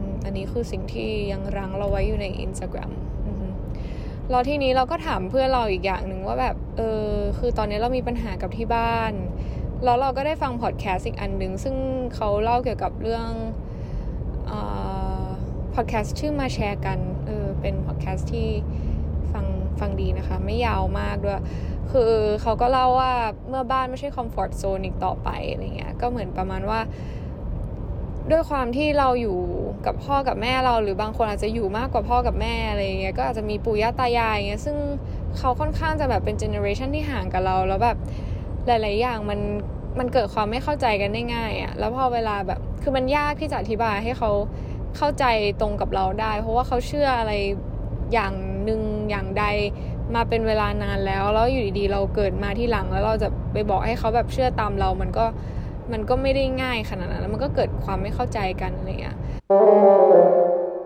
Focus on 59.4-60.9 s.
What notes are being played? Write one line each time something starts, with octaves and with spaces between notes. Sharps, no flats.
G3
A3
G#3
G3
F#3
F#3
F3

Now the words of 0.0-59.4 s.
อันนี้คือสิ่งที่ยังรั้งเราไว้อยู่ใน Instagram เราทีนี้เราก็ถามเพื่อนเราอีกอย่างหนึ่งว่าแบบเออคือตอนนี้เรามีปัญหากับที่บ้านแล้วเราก็ได้ฟังพอดแคสต์อีกอันหนึ่งซึ่งเขาเล่าเกี่ยวกับเรื่องพอดแคสต์ชื่อมาแชร์กันเออเป็นพอดแคสต์ที่ฟังฟังดีนะคะ ไม่ยาวมากด้วยคือเขาก็เล่าว่าเมื่อบ้านไม่ใช่คอมฟอร์ทโซนอีกต่อไปอะไรเงี้ยก็เหมือนประมาณว่าด้วยความที่เราอยู่กับพ่อกับแม่เรา หรือบางคนอาจจะอยู่มากกว่าพ่อกับแม่อะไรเงี้ยก็อาจจะมีปู่ย่าตายายเงี้ยซึ่งเขาค่อนข้างจะแบบเป็นเจเนอเรชันที่ห่างกับเรา แล้วแบบหลาย ๆ อย่างมันมันเกิดความไม่เข้าใจกันได้ง่ายอะ่ะแล้วพอเวลาแบบคือมันยากที่จะอธิบายให้เขาเข้าใจตรงกับเราได้ เพราะว่าเขาเชื่ออะไรอย่างหนึ่งอย่างใดมาเป็นเวลานานแล้ว แล้วอยู่ดีๆ เราเกิดมาที่หลังแล้วเราจะไปบอกให้เขาแบบเชื่อตามเรา มันก็มันก็ไม่ได้ง่ายขนาดนั้นแล้วมันก็เกิดความไม่เข้าใจกันอะไรเงี้ย